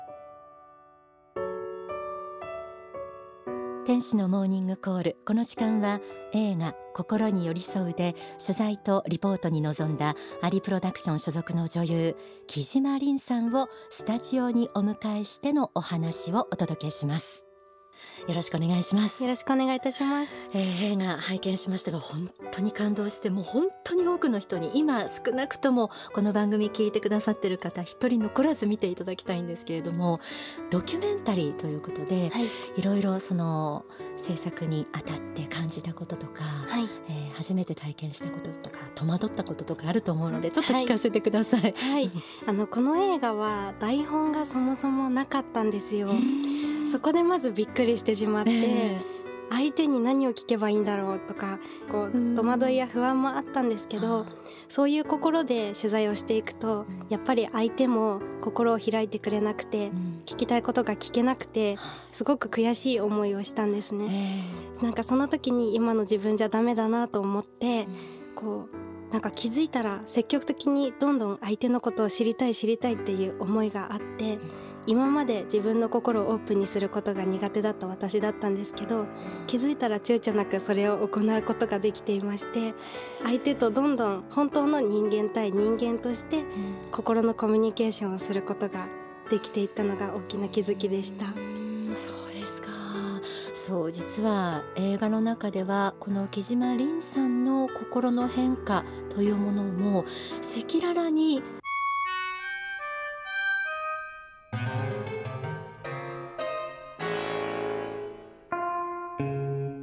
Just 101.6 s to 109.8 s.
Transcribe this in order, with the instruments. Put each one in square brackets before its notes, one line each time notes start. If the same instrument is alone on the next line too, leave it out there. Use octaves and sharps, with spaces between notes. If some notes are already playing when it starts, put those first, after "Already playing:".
[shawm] C#6
F#4
G5
D5
G5
D#5
[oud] B2
C3
C#3
G#3
A4
C3
D#3
[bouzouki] C#3 F3 A#3 C4
D#4 C5 D#5
[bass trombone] A1 [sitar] E2 E3 F#4 [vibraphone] G#4
[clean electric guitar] F4
C#3